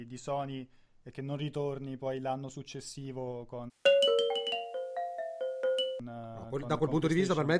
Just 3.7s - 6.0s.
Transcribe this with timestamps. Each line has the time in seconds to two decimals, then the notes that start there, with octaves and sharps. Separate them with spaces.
3.85 C#5 F7
4.02 F#7
4.08 A#4
4.19 G7
4.30 G5
4.36 F#7
4.47 F#7
4.52 F5 F7
4.74 C5
4.97 F5
5.18 E5
5.41 C5
5.63 C5
5.78 F#7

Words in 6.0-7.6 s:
Uh, no, con da quel punto di vista, per me